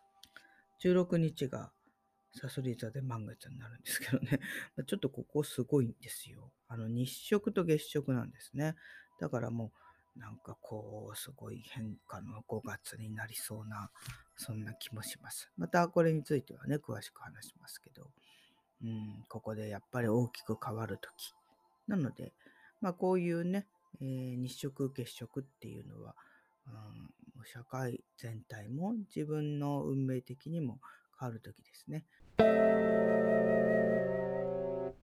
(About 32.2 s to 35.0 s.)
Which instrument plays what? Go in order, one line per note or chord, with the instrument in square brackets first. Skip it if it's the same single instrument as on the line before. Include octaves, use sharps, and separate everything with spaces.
[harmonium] C3 F#3 [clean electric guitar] A3 [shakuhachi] D#5 [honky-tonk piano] E5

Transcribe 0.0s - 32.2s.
16日が サソリ座で満月になるんですけどね。ちょっとここすごいんですよ。あの、日食と月食なんですね。だからも う、なんかこう、すごい変化の5月になりそうな、そんな気もします。またこれについてはね、詳しく話しますけど、うん、ここでやっぱり大きく変わるとき。なので、まあこういうね、えー日食、月食っていうのは、うん、社会全体も自分の運命的にも変わるときですね。